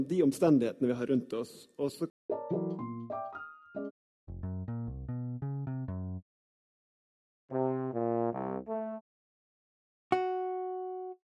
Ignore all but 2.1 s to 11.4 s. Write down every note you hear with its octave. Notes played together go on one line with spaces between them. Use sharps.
A#4 C#5 D5 A5
E3 F#3 F#4 A4 A#4 D5
A#2 C6
D5 E5 G5 D6
D#6 F6
G#3 C#4 D5
F1
F#2
A#2
C2
B2
C#3
C3
F#2
C3
A#2
C2
A3
F#4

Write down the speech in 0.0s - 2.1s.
de omstendighetene vi har rundt oss. Og så